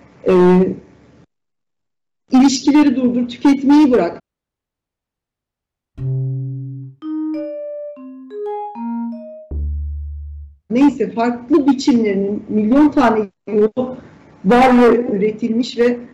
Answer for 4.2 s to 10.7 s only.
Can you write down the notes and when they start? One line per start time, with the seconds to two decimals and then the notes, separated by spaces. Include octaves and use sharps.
5.98 C3 C#4
7.02 D#4
7.34 D5
7.97 C4
8.30 G#4
8.46 G#5
8.75 A#3
9.12 D#5
9.51 D2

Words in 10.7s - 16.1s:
Neyse farklı biçimlerinin milyon tane yolu var ve üretilmiş ve